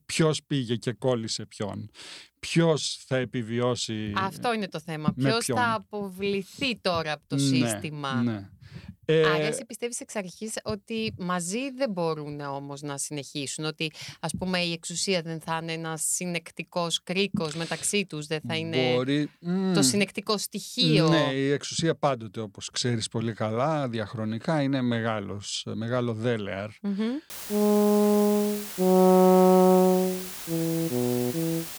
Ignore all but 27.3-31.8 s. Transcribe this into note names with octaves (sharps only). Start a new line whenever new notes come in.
G#3
F#3
E3
B2
E3